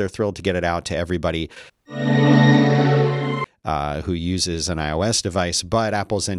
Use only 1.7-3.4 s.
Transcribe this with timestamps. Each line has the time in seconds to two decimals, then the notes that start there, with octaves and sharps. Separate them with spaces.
1.84 C#3 A3 B3 D4 A#6
2.54 C#3 F#4 A4
3.00 C6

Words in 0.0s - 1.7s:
They're thrilled to get it out to everybody